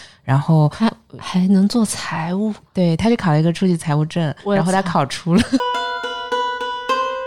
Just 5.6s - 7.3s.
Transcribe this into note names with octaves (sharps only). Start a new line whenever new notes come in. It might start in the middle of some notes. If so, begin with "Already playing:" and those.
Already playing: B4
F5
B4
B4
B4
C5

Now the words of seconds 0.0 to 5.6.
然后他还能做财务，对，他就考了一个初级财务证，然后他考出了，